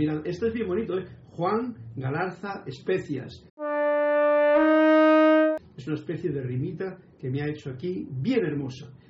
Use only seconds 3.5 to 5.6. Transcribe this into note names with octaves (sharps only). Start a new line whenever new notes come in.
D4
D#4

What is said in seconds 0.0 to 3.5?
Mira, esto es bien bonito, ¿eh? Juan Galarza Especias.